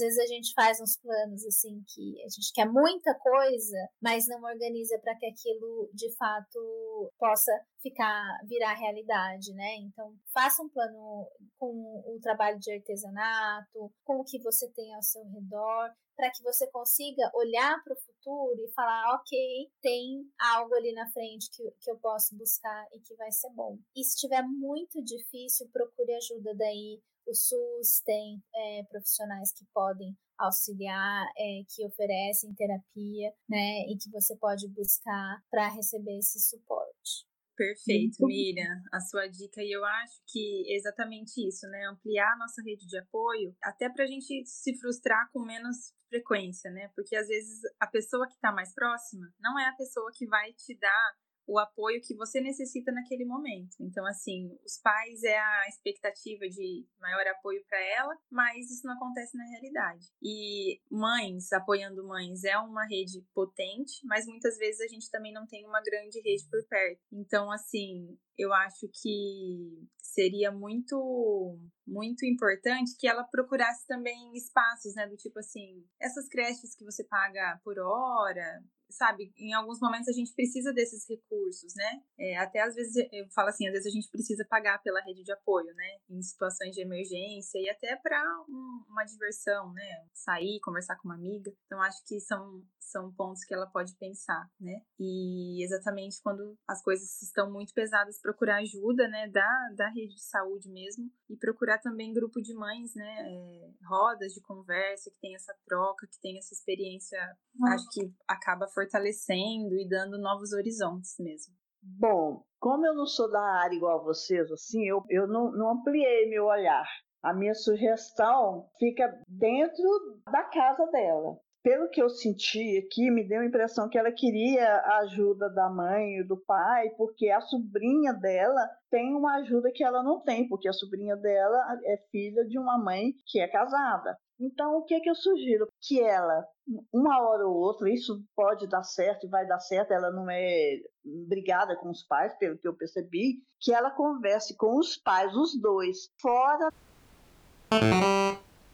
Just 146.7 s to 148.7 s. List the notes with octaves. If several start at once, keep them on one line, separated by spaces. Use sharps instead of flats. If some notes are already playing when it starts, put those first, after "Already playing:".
A3
A2
F#3
G3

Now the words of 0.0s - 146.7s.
vezes a gente faz uns planos assim que a gente quer muita coisa, mas não organiza para que aquilo de fato possa ficar virar realidade, né? Então, faça um plano com o trabalho de artesanato, com o que você tem ao seu redor, para que você consiga olhar para o futuro e falar, ok, tem algo ali na frente que, que eu posso buscar e que vai ser bom. E se estiver muito difícil, procure ajuda daí. O SUS tem é, profissionais que podem auxiliar, é, que oferecem terapia, né, e que você pode buscar para receber esse suporte. Perfeito, Miriam, a sua dica. E eu acho que é exatamente isso, né? Ampliar a nossa rede de apoio, até para a gente se frustrar com menos frequência, né? Porque às vezes a pessoa que está mais próxima não é a pessoa que vai te dar o apoio que você necessita naquele momento. Então, assim, os pais é a expectativa de maior apoio para ela, mas isso não acontece na realidade. E mães apoiando mães é uma rede potente, mas muitas vezes a gente também não tem uma grande rede por perto. Então, assim, eu acho que seria muito muito importante que ela procurasse também espaços, né, do tipo assim, essas creches que você paga por hora, sabe, em alguns momentos a gente precisa desses recursos, né? É, até às vezes, eu falo assim, às vezes a gente precisa pagar pela rede de apoio, né? Em situações de emergência e até para um, uma diversão, né? Sair, conversar com uma amiga. Então, acho que são, são pontos que ela pode pensar, né? E exatamente quando as coisas estão muito pesadas, procurar ajuda, né? Da, da rede de saúde mesmo e procurar também grupo de mães, né? É, rodas de conversa, que tem essa troca, que tem essa experiência, acho que acaba fortalecendo e dando novos horizontes mesmo. Bom, como eu não sou da área igual a vocês, assim, eu, eu não, não ampliei meu olhar. A minha sugestão fica dentro da casa dela. Pelo que eu senti aqui, me deu a impressão que ela queria a ajuda da mãe e do pai, porque a sobrinha dela tem uma ajuda que ela não tem, porque a sobrinha dela é filha de uma mãe que é casada. Então, o que, é que eu sugiro? Que ela, uma hora ou outra, isso pode dar certo e vai dar certo, ela não é brigada com os pais, pelo que eu percebi, que ela converse com os pais, os dois, fora